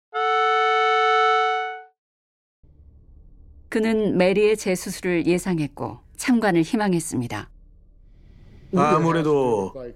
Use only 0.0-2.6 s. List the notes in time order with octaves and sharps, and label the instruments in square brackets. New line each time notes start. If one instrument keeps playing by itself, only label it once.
[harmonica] A4 F#5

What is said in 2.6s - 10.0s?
그는 메리의 재수술을 예상했고 참관을 희망했습니다. 아무래도